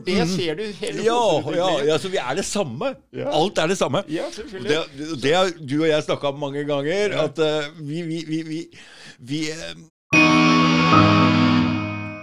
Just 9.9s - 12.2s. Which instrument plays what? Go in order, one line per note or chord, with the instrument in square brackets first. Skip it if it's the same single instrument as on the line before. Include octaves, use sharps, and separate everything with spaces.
[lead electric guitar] E2 B3 [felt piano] D#4 [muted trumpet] C#6 [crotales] C#7 D#7
[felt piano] G#2 D#6 E6
[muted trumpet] D#4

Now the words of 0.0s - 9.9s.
Det mhm. ser du hele Ja, ja, ja, så vi er det samme. Alt er det samme. Ja, selvfølgelig. Det, det har du og jeg snakka om mange ganger. At uh, vi, vi, vi, vi, vi eh,